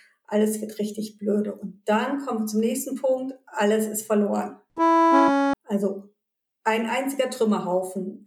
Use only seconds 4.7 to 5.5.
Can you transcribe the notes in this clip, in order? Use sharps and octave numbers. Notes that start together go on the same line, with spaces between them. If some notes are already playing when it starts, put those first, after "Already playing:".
E4
C#4